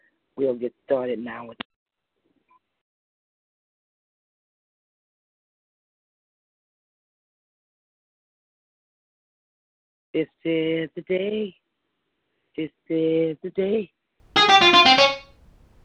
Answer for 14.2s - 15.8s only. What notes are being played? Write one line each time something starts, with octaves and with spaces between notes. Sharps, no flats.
G#4
G4
F4
F4
C4
C#4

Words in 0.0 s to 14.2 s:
We'll get started now with This is the day. This is the day